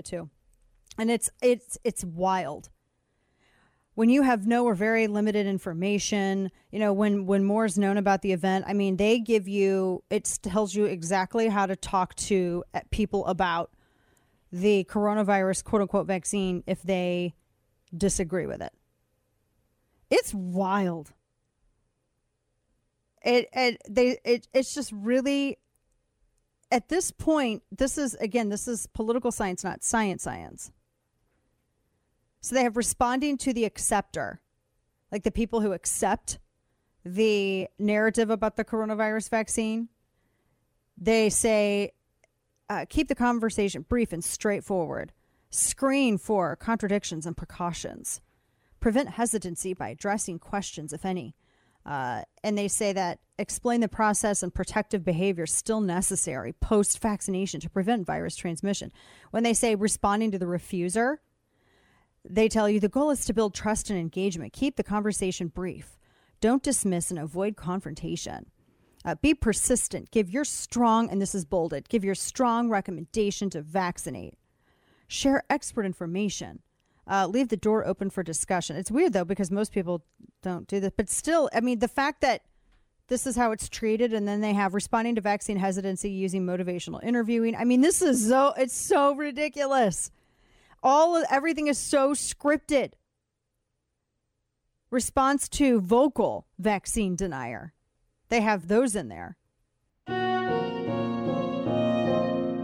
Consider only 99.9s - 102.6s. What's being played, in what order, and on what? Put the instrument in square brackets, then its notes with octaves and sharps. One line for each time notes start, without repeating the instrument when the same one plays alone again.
[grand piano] A#2 [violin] F#4
[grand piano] F3 C4 [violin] A#4
[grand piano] A#2 [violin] C#5
[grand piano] F3 C4 [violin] C#5
[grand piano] A#2 [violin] D#5
[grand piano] F3 C4